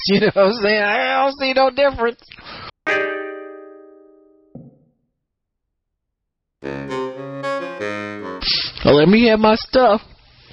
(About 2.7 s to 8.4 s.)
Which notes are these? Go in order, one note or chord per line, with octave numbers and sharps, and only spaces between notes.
D#4 G4 G#4 D5
C#2
C3
C#3
C#4
F3
G#2
F#2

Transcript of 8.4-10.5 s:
Let me have my stuff.